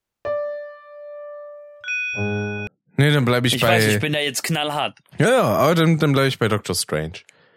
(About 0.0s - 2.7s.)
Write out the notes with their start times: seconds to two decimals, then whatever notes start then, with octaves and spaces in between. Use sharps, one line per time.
0.25 D5
1.84 F#6 D#7
2.15 G#2 G#3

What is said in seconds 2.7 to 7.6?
nee, dann bleibe ich, Ich bei, weiß, ich bin da jetzt knallhart. ja, ja, aber dann, dann bleibe ich bei Doctor Strange.